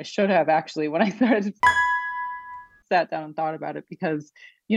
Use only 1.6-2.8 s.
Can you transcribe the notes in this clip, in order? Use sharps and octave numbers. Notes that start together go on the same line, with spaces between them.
B5 G#6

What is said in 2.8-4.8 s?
sat down and thought about it because you